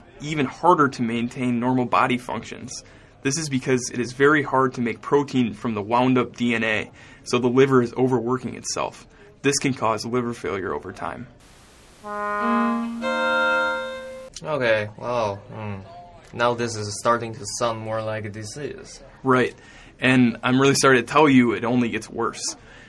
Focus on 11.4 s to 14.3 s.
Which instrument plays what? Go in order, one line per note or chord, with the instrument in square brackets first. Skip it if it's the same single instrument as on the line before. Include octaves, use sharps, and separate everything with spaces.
[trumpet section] G#3
[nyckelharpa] A#3
[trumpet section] D#4 F5 [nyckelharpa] C5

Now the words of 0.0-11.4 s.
even harder to maintain normal body functions. This is because it is very hard to make protein from the wound up DNA, so the liver is overworking itself. This can cause liver failure over time.